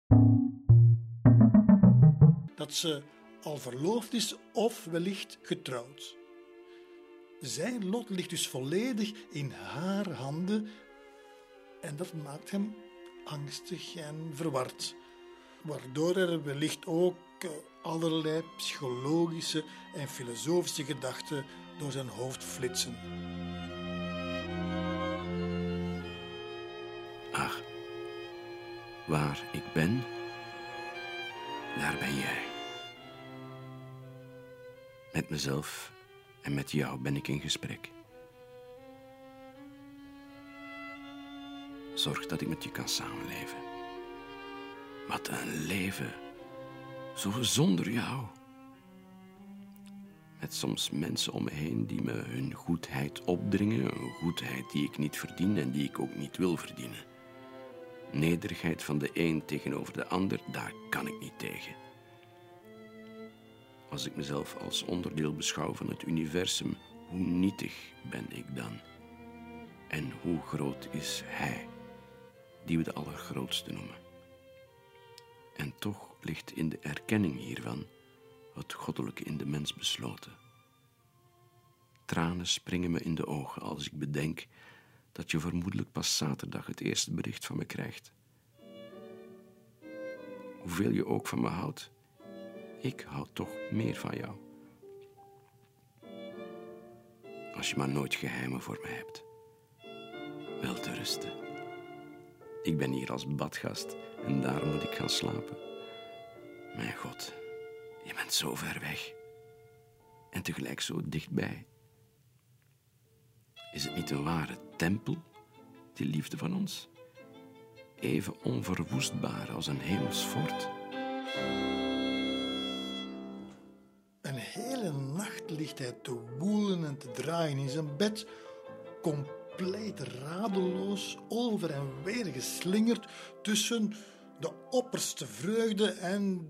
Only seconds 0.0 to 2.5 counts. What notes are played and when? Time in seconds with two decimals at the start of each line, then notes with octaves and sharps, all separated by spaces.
0.11 A2 B3 C#4
0.69 A#2
1.26 A#2 A#3 C4
1.40 A3 B3
1.54 G#3 A#3
1.69 G3 A3
1.83 B2 F#3 G#3
2.02 D#3
2.21 D3 E3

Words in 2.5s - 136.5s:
dat ze al verloofd is of wellicht getrouwd. Zijn lot ligt dus volledig in haar handen en dat maakt hem angstig en verward, waardoor er wellicht ook eh, allerlei psychologische en filosofische gedachten door zijn hoofd flitsen. Ach, waar ik ben, daar ben jij. Met mezelf en met jou ben ik in gesprek. Zorg dat ik met je kan samenleven. Wat een leven. Zo zonder jou. Met soms mensen om me heen die me hun goedheid opdringen. Een goedheid die ik niet verdien en die ik ook niet wil verdienen. Nederigheid van de een tegenover de ander, daar kan ik niet tegen. Als ik mezelf als onderdeel beschouw van het universum, hoe nietig ben ik dan? En hoe groot is Hij? die we de allergrootste noemen. En toch ligt in de erkenning hiervan het goddelijke in de mens besloten. Tranen springen me in de ogen als ik bedenk dat je vermoedelijk pas zaterdag het eerste bericht van me krijgt. Hoeveel je ook van me houdt, ik houd toch meer van jou. Als je maar nooit geheimen voor me hebt. Wel te rusten. Ik ben hier als badgast en daar moet ik gaan slapen. Mijn God, je bent zo ver weg en tegelijk zo dichtbij. Is het niet een ware tempel, die liefde van ons? Even onverwoestbaar als een hemels fort. Een hele nacht ligt hij te woelen en te draaien in zijn bed, compleet radeloos, over en weer geslingerd tussen de opperste vreugde en